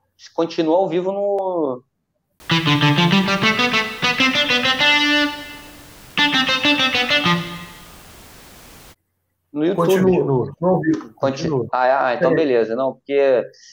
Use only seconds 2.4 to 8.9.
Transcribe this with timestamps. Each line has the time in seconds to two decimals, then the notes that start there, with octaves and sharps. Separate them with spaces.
2.51 E3
2.67 D3
2.82 D3
2.98 F3
3.12 G3
3.28 G3
3.43 A3
3.59 B3
3.74 A3
4.04 B3
4.20 C4
4.35 D4
4.50 B3
4.65 C4
4.80 D4
6.19 D4
6.34 C4
6.49 C4
6.65 D4
6.80 C4
6.95 B3
7.10 D4
7.26 F3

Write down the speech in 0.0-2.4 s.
continua ao vivo no